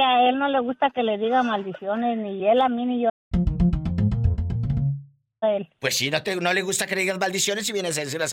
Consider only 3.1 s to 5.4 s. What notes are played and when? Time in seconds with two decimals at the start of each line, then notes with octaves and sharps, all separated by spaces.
3.33 F3
3.47 D#3
3.60 F3
3.73 D#3
3.85 F2
3.98 G#2
4.11 A#2
4.24 F2
4.38 F2
4.50 A#2
4.63 C#3
4.70 A#2
4.77 C#3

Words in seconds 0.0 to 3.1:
A él no le gusta que le diga maldiciones, ni él a mí ni yo